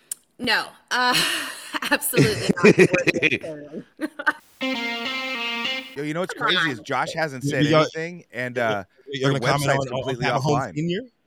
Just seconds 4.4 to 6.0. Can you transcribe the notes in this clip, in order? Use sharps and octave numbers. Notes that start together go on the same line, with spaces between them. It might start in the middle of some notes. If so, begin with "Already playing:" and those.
C4
A#3
C4
A#3
C4